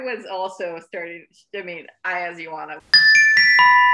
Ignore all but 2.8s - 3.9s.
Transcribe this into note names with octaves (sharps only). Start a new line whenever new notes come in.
A6
D7
B6
B5